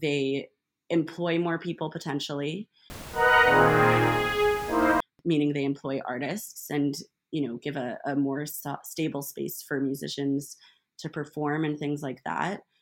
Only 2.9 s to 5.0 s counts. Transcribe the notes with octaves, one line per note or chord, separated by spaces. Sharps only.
A#4 B4 D#5 F#5 A#5 F#6
A#2 D#3 C4 G#4
G#4
A#3 D#4 E4 C5